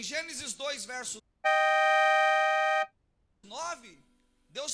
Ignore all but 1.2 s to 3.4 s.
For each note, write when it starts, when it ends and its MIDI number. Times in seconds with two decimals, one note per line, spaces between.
1.45 2.82 75
1.45 2.82 79